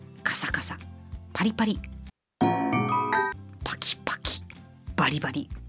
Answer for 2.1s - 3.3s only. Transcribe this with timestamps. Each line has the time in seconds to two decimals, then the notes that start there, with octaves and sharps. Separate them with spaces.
2.41 A1 F3 F#5 A#5
2.73 B1 G#2 D6 C#7 D7
2.89 B5 D#6
3.13 G4 A5 G6 A#6